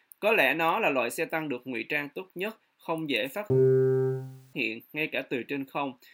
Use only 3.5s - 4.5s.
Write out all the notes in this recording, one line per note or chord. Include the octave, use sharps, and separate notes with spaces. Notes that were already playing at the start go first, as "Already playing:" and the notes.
Already playing: C3